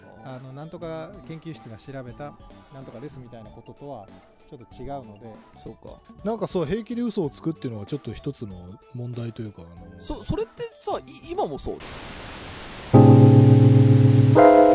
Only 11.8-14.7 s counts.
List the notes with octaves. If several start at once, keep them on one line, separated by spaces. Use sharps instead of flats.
A2 C3 C4 D4 G#4
D#4 G#4 B4 C5 E5 F5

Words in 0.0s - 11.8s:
あのなんとか研究室が調べたなんとかですみたいなこととはちょっと違うのでそうか。なんかそう平気で嘘をつくっていうのがちょっと一つの問題というかあのそ、それってさ、い今もそう？